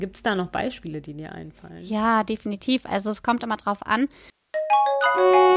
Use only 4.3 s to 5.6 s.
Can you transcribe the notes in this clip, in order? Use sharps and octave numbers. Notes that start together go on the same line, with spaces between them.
D#5
G#5 C#6
C#5
F5 B5 D#6 F#6
F#4 C#5
F5 G#5